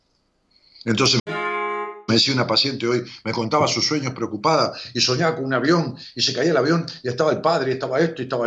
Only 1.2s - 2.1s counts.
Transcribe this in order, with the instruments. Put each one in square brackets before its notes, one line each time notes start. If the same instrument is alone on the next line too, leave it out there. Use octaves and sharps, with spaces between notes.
[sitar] G#3 F4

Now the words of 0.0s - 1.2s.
Entonces